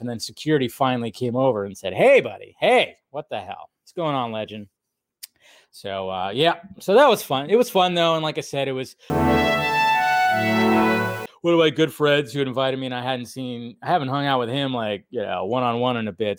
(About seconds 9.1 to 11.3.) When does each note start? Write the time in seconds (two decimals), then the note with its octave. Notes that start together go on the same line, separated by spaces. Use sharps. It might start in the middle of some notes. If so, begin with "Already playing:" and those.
Already playing: E2 D3 A3
9.21 E5
9.57 A5
9.93 F#5
10.29 A2 F#3 A3 E5
10.66 B4